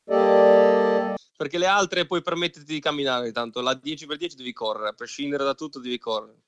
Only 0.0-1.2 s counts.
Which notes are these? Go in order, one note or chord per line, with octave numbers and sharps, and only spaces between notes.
G3 A#3 G4 A4 D5 D#5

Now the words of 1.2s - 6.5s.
Perché le altre puoi permetterti di camminare, tanto la 10x10 devi correre, a prescindere da tutto devi correre.